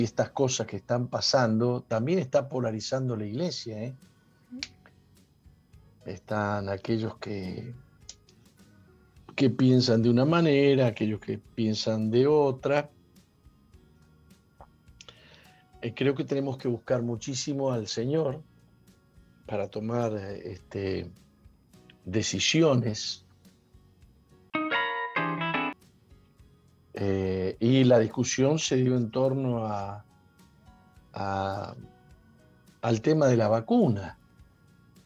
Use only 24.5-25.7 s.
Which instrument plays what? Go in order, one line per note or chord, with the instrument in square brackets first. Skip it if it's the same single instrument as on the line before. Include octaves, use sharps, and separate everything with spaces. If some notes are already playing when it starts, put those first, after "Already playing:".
[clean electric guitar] D#4
A#4 C#5 F5 F#5 A#5 B5
E3 D4 G4 G#4 C5
E3 E4
B3 C4 D4 E4 G#4 A4